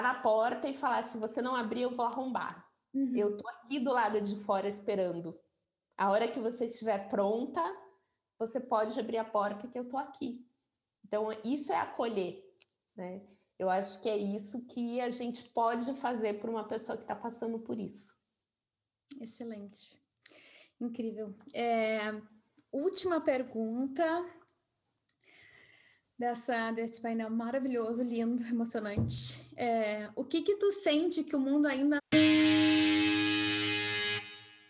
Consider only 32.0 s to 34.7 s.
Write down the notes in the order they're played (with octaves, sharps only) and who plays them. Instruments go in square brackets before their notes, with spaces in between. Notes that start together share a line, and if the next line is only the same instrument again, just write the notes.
[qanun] D#4 [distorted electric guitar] G#4 C5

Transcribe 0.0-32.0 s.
na porta e falar: se você não abrir, eu vou arrombar. Uhum. Eu tô aqui do lado de fora esperando. A hora que você estiver pronta, você pode abrir a porta que eu tô aqui. Então, isso é acolher, né? Eu acho que é isso que a gente pode fazer por uma pessoa que está passando por isso. Excelente. Incrível. É, última pergunta dessa, desse painel maravilhoso, lindo, emocionante. É, o que que tu sente que o mundo ainda